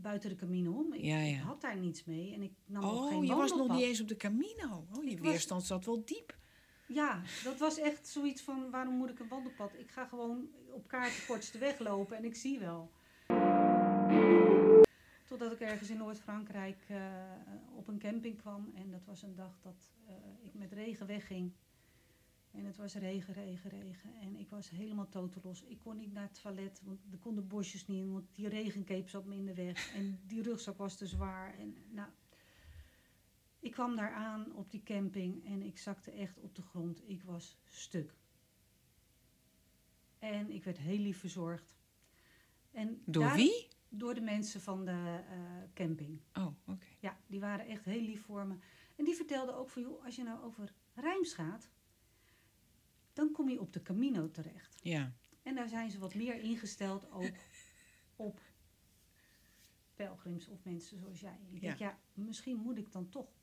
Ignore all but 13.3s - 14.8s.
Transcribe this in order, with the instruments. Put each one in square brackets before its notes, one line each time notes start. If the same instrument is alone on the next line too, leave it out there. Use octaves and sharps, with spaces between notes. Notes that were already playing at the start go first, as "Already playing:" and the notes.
Already playing: [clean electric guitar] G2 F3 A#3
[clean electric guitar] G2 F3 A3 [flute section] D#4
[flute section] F4
G4
A4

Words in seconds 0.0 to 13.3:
buiten de Camino om. Ik, Ja, ja. ik had daar niets mee en ik nam ook Oh, geen je was nog niet eens op de Camino. Oh, je Ik was- weerstand zat wel diep. Ja, dat was echt zoiets van, waarom moet ik een wandelpad? Ik ga gewoon op kaart de kortste weg lopen en ik zie wel.